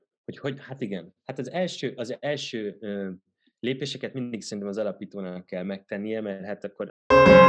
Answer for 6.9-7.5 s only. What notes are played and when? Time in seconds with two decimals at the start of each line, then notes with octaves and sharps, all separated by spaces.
7.10 C#3 C5
7.26 F#3 C#4 C5